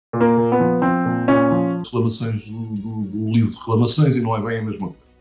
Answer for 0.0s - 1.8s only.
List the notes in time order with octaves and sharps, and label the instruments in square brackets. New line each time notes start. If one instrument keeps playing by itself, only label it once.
[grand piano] A#2
A#3
A#2
B3
F3
F3 C4
A#2
A#2 C#4
F3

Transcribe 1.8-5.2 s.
reclamações do, do, do livro de reclamações e não é bem a mesma coisa.